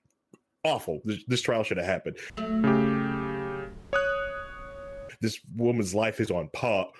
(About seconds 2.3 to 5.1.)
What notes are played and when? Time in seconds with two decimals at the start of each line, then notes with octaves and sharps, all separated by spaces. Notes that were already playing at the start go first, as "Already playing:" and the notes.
2.37 F#3 A3
2.64 C#3 G4
3.93 C#5 D#6 F#6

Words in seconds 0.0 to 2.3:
awful. This, this trial should have happened.